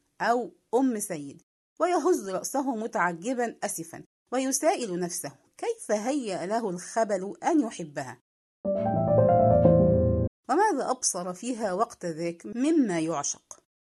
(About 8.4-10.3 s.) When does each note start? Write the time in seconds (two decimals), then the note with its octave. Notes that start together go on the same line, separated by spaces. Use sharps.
8.65 G3 D5
8.75 A2 E5
8.85 G5
8.93 E3 E5
9.07 A#1 D5
9.18 G3 C5
9.29 F5
9.36 A2 E5
9.50 E2 D5
9.65 E3 C5
9.79 G3
9.93 E2